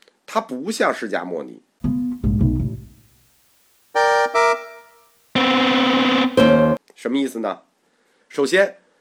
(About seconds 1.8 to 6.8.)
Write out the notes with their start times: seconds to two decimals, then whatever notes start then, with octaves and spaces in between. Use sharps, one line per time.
1.84 B3 F4
2.24 A#1 G#2
2.41 B1
2.60 A1
3.95 A#4 D5 G5
4.34 A#4 E5 D6
5.36 B3 C4
6.37 D#2 C#4 C5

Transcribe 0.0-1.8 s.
他不像释迦牟尼。